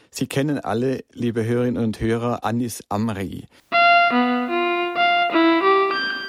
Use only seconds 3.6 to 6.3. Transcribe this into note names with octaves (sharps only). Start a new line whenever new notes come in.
F5
B3
F4
F5
E4
G4
G6